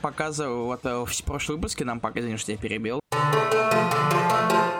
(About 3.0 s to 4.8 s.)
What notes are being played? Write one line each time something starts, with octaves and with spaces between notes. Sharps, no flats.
D3
A3
A3
F3
D3
F3
A3
F3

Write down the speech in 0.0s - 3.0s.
показывали, вот э, в прошлом выпуске нам показывали, что я перебил.